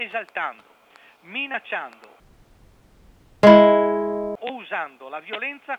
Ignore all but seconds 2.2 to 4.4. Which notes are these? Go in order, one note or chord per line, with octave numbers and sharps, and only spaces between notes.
G#3 E4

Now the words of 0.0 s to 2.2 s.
esaltando, minacciando